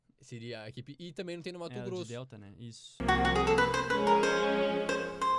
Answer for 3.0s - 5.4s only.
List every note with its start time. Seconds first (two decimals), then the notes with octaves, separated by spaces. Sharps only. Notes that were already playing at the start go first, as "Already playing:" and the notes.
Already playing: C2 C3 F3 A#3
3.08 F#4
3.25 F#4
3.35 G#4
3.47 A4
3.58 B4
3.74 C5
3.90 F3 G#3 C#4 B4
4.07 A#4
4.23 C5
4.89 C5
5.21 C5